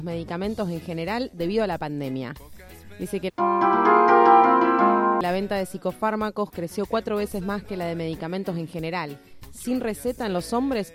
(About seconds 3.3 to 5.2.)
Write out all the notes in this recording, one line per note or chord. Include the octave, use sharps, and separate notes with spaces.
G3 F4
E4 G4
A#3
F4 G#4
F3 G4 A#4
E4 G4
C4 F4
E4
G#3 F4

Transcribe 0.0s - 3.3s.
medicamentos en general debido a la pandemia. Dice que